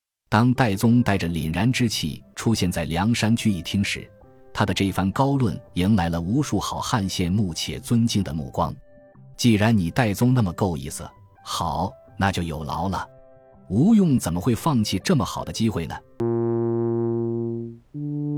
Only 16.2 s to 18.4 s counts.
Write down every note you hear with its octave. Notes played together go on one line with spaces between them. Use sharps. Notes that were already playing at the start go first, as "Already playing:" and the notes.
Already playing: A#2
D3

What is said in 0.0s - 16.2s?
当戴宗带着凛然之气出现在梁山聚义厅时，他的这番高论迎来了无数好汉羡慕且尊敬的目光。既然你戴宗那么够意思，好，那就有劳了。吴用怎么会放弃这么好的机会呢？